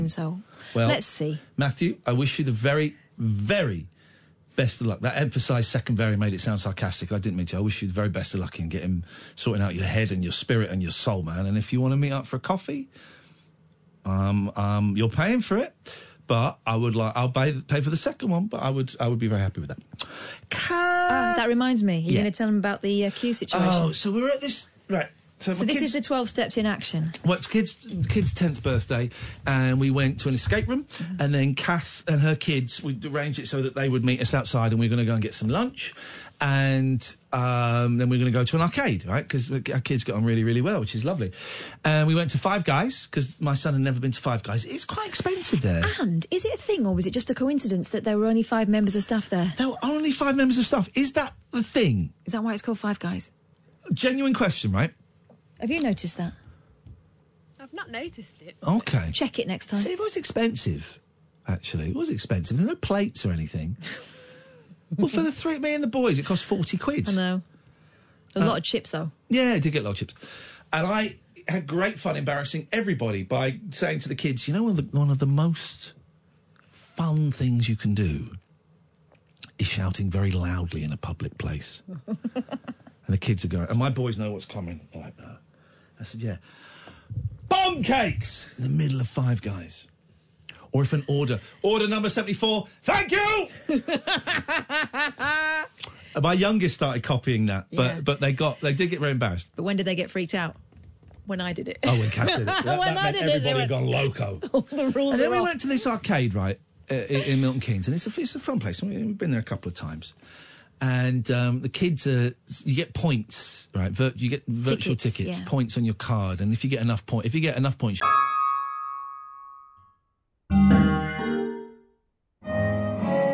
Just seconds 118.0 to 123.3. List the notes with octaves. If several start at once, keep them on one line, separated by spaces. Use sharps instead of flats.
C#6 D#6 E6 G#6
D#2 D3 G3
D#3
F#6 C7
A#3 G4 A4
E2 G#2 C4 D#5
D3 F3 F#3 A3 C#4 E4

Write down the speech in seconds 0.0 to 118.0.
him. So Well, let's see. Matthew, I wish you the very, very best of luck. That emphasised second very made it sound sarcastic. I didn't mean to. I wish you the very best of luck in getting sorting out your head and your spirit and your soul, man. And if you want to meet up for a coffee, um, um, you're paying for it. But I would like, I'll pay, pay for the second one, but I would, I would be very happy with that. Ah, that reminds me. You're Yeah. going to tell him about the uh, queue situation. Oh, so we're at this, right. So, so this kids- is the 12 steps in action. Well, it's kids' kids' tenth birthday, and we went to an escape room, and then Kath and her kids we arranged it so that they would meet us outside, and we are going to go and get some lunch, and um, then we're going to go to an arcade, right? Because our kids get on really, really well, which is lovely. And we went to Five Guys because my son had never been to Five Guys. It's quite expensive there. And is it a thing, or was it just a coincidence that there were only five members of staff there? There were only five members of staff. Is that the thing? Is that why it's called Five Guys? Genuine question, right? Have you noticed that? I've not noticed it. Okay. Check it next time. See, it was expensive. Actually, it was expensive. There's no plates or anything. well, for the three, me and the boys, it cost forty quid. I know. A Uh, lot of chips, though. Yeah, I did get a lot of chips, and I had great fun embarrassing everybody by saying to the kids, "You know, one of the, one of the most fun things you can do is shouting very loudly in a public place." and the kids are going, and my boys know what's coming. They're like, no. I said, "Yeah, bomb cakes in the middle of Five Guys." Or if an order, order number 74, thank you! My youngest started copying that, but Yeah. but they got they did get very embarrassed. But when did they get freaked out? When I did it. Oh, when Kath did it. That, when that I meant did it, they everybody went, gone loco. The rules and then are we off. went to this arcade, right, uh, in, in Milton Keynes, and it's a, it's a fun place. We- We've been there a couple of times. And um, the kids, are, you get points, right? Vir- you get virtual Tickets, tickets, yeah. points on your card, and if you get enough point, if you get enough points,